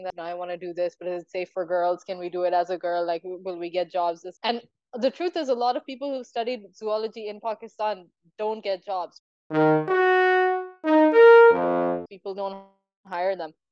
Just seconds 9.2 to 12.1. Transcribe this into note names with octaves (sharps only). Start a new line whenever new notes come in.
D#3
F#4
D#4
A#4
F2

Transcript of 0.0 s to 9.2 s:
that I want to do this, but is it safe for girls? Can we do it as a girl? Like, will we get jobs? And the truth is, a lot of people who studied zoology in Pakistan don't get jobs.